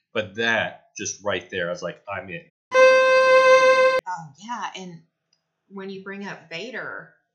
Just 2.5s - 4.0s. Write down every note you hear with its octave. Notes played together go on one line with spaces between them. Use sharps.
C5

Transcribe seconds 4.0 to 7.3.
Oh yeah, and when you bring up Vader,